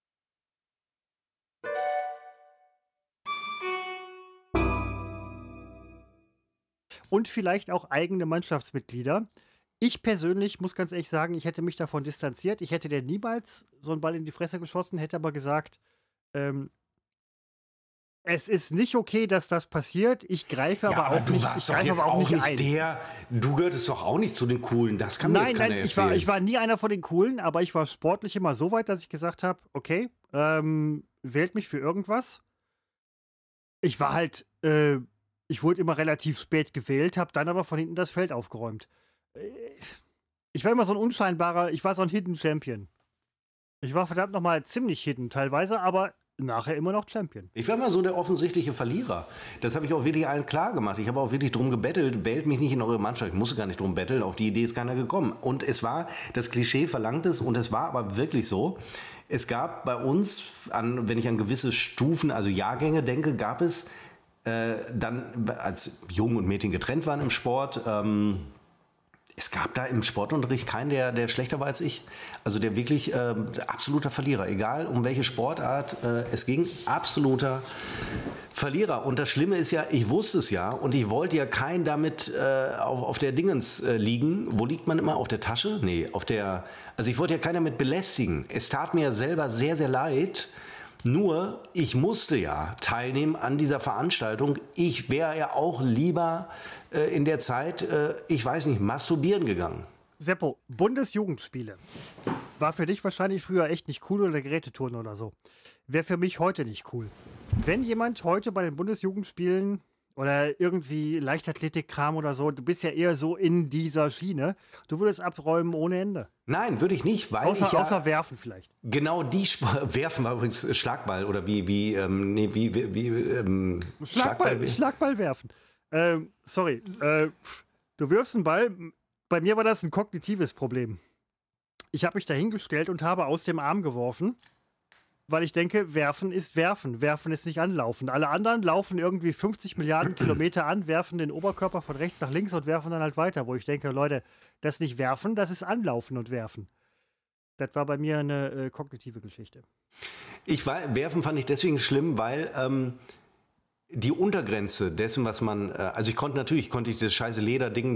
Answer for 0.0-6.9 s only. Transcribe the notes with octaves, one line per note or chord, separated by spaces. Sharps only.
B4 C5 D5
F#5
D6
F#4
B1 G2 E4 D6 D#6 D#7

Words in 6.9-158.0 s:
und vielleicht auch eigene Mannschaftsmitglieder. Ich persönlich muss ganz ehrlich sagen, ich hätte mich davon distanziert. Ich hätte dir niemals so einen Ball in die Fresse geschossen, hätte aber gesagt, ähm, es ist nicht okay, dass das passiert. Ich greife aber, aber auch du nicht. Warst doch jetzt auch, nicht, ein. der. Du gehörtest doch auch nicht zu den Coolen. Das kann mir nein, jetzt keiner nein, ich war, ich war nie einer von den Coolen, aber ich war sportlich immer so weit, dass ich gesagt habe, okay, ähm, wählt mich für irgendwas. Ich war halt, äh, ich wurde immer relativ spät gewählt, habe dann aber von hinten das Feld aufgeräumt. Ich war immer so ein unscheinbarer, ich war so ein Hidden Champion. Ich war verdammt nochmal ziemlich hidden teilweise, aber nachher immer noch Champion. Ich war immer so der offensichtliche Verlierer. Das habe ich auch wirklich allen klar gemacht. Ich habe auch wirklich drum gebettelt, wählt mich nicht in eure Mannschaft. Ich musste gar nicht drum betteln, auf die Idee ist keiner gekommen. Und es war, das Klischee verlangt es und es war aber wirklich so. Es gab bei uns, an, wenn ich an gewisse Stufen, also Jahrgänge denke, gab es äh, dann, als Jungen und Mädchen getrennt waren im Sport, ähm, es gab da im Sportunterricht keinen, der, der schlechter war als ich. Also der wirklich äh, absoluter Verlierer. Egal um welche Sportart äh, es ging, absoluter Verlierer. Und das Schlimme ist ja, ich wusste es ja und ich wollte ja keinen damit äh, auf, auf der Dingens äh, liegen. Wo liegt man immer? Auf der Tasche? Nee, auf der. Also ich wollte ja keinen damit belästigen. Es tat mir selber sehr, sehr leid. Nur, ich musste ja teilnehmen an dieser Veranstaltung. Ich wäre ja auch lieber äh, in der Zeit, äh, ich weiß nicht, masturbieren gegangen. Seppo, Bundesjugendspiele. War für dich wahrscheinlich früher echt nicht cool oder Geräteturnen oder so. Wäre für mich heute nicht cool. Wenn jemand heute bei den Bundesjugendspielen oder irgendwie Leichtathletikkram oder so, du bist ja eher so in dieser Schiene, du würdest abräumen ohne Ende. Nein, würde ich nicht, weil außer, ich ja, außer werfen vielleicht. Genau die Sp werfen war übrigens Schlagball oder wie wie ähm, nee, wie wie, wie ähm, Schlagball, Schlagball, Schlagball werfen. Ähm, sorry, äh, du wirfst einen Ball. Bei mir war das ein kognitives Problem. Ich habe mich dahingestellt und habe aus dem Arm geworfen, weil ich denke, werfen ist werfen. Werfen ist nicht anlaufen. Alle anderen laufen irgendwie 50 Milliarden Kilometer an, werfen den Oberkörper von rechts nach links und werfen dann halt weiter. Wo ich denke, Leute, das ist nicht werfen, das ist anlaufen und werfen. Das war bei mir eine äh, kognitive Geschichte. Ich war, werfen fand ich deswegen schlimm, weil ähm, die Untergrenze dessen, was man, äh, also ich konnte natürlich, konnte ich das scheiße Lederding